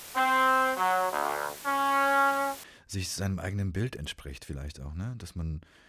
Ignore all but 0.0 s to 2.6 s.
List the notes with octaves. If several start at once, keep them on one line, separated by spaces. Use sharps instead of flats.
C4
F#3
D2
C#4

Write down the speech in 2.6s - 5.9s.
sich seinem eigenen Bild entspricht, vielleicht auch, ne? Dass man